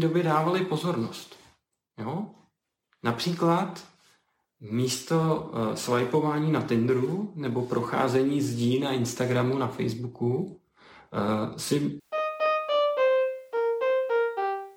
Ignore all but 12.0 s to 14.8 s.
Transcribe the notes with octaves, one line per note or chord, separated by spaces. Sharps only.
D#5
D#5
D5
C5
A#4
C5
A#4
G4